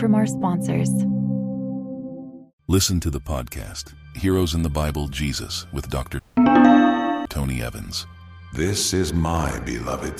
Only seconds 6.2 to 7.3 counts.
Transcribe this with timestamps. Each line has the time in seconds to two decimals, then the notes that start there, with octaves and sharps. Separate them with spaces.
6.37 B3
6.46 D4
6.55 E4
6.65 F5